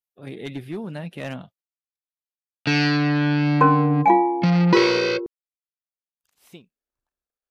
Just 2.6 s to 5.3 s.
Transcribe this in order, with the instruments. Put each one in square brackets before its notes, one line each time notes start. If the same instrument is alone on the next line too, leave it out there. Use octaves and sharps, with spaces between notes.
[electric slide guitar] D3
[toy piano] C#4 A#4 C6
F4 F5 G#5
[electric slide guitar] F3
[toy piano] F4 G4 A#4 [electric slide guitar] B4 C#5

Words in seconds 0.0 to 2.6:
Ele viu, né, que era...